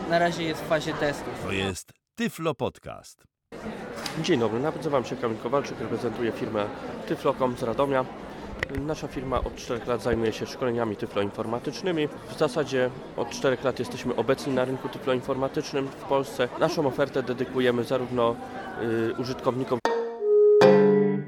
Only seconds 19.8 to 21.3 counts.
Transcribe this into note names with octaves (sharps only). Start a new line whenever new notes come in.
A#3
G#4
D3 F3 G3 G4 C5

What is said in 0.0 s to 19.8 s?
na razie jest w fazie testów. To jest Tyflo Podcast. Dzień dobry, nazywam się Kamil Kowalczyk, reprezentuję firmę Tyflocom z Radomia. Nasza firma od 4 lat zajmuje się szkoleniami tyfloinformatycznymi. W zasadzie od 4 lat jesteśmy obecni na rynku tyfloinformatycznym w Polsce. Naszą ofertę dedykujemy zarówno y, użytkownikom,